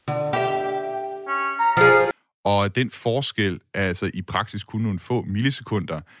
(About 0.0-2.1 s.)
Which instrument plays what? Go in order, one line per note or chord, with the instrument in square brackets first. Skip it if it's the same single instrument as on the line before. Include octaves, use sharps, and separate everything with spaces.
[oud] D3
G4 E5
[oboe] C#4
A#5
[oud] F3 G#4 [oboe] F5